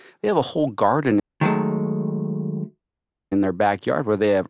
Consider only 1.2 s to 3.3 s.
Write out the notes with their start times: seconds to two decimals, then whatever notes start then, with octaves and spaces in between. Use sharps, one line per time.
1.41 D#3 F#3 G#3 A3